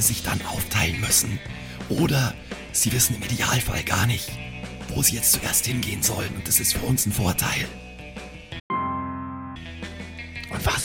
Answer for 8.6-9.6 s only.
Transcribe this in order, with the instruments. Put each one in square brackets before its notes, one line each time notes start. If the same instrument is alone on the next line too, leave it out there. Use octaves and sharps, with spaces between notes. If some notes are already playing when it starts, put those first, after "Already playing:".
[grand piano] F2 C3 G3 [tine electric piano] C6